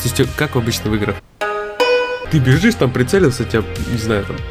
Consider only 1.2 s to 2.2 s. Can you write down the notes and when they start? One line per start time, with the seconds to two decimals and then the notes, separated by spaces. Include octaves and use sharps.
1.41 G#3
1.80 B4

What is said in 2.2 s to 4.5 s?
Ты бежишь, там прицелился, тебя, не знаю, там,